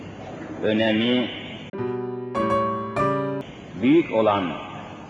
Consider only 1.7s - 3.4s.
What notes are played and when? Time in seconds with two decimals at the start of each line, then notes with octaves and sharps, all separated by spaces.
1.73 G3
1.78 B2
2.35 A2 G3 C#5 C#6
2.50 C#5 C#6
2.96 C#3 G3 D5 D6